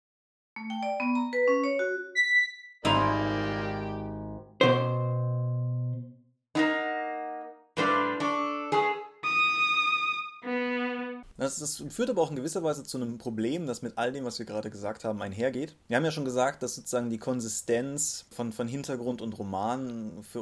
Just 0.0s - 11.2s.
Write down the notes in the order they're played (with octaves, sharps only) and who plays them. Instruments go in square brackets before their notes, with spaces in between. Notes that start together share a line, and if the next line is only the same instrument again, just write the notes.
[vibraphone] A3
G5
D5
B3
A#5
B4
C#4
C#5
F#4
[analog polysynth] B6
[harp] G#1 [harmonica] A#3 D5 [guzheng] D#4 E4 C5 [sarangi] G4
[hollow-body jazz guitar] B2 C5
[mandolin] A#3 B3 F#5 [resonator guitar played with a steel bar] D#4
[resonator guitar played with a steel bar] A2 G3 D4 [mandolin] B4 C5 F5
[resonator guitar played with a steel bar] D4 [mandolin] A4 C#6
[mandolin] A3 B4 [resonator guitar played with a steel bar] G#4
[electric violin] D#6
B3